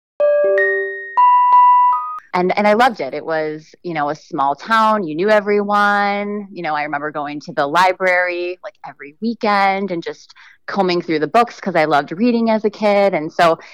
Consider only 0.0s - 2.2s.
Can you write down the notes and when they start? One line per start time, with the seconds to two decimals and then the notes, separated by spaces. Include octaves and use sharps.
0.20 D5
0.44 G4
0.58 A#6
1.17 B5
1.53 B5
1.93 D#6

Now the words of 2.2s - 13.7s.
And, and I loved it. It was, you know, a small town. You knew everyone. You know, I remember going to the library like every weekend and just combing through the books because I loved reading as a kid. And so